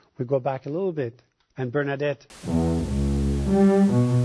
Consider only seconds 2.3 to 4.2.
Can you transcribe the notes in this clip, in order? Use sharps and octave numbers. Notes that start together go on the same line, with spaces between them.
E2
C#2
G3
B2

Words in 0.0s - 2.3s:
We go back a little bit, and Bernadette